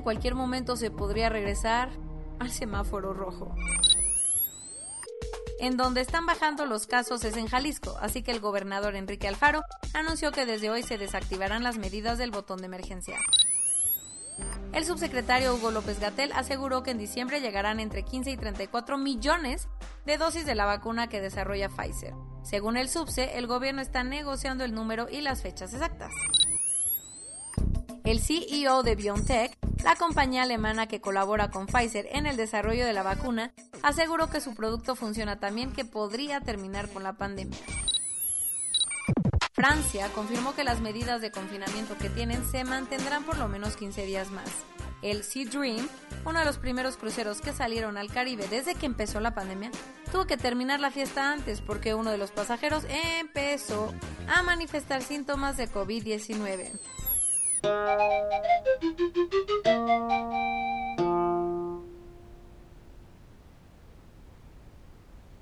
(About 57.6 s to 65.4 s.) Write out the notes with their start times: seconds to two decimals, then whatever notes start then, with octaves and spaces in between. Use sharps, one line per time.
57.64 G#3
57.87 G5
57.98 G#5
58.09 G5
58.31 G5
58.43 E5
58.48 F5
58.65 C5
58.82 E4
58.98 F4
59.15 F4
59.32 G4
59.48 G#4
59.65 A#3 E5
59.87 F5
60.10 G5
60.32 G5
60.98 F3